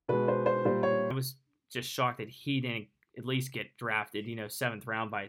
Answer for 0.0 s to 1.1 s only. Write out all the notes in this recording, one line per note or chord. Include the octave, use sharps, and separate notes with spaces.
B2 G#3 B4
C5
C5
A#2 G3 C5
C#5